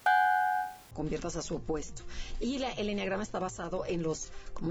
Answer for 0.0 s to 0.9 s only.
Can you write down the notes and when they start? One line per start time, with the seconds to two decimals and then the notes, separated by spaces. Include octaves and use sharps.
0.06 F#5 G#5 F#6 G6